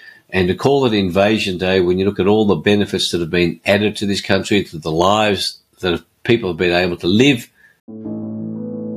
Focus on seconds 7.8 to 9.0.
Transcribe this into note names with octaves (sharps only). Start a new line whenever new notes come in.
A2
A1
A2
E3
B3
A2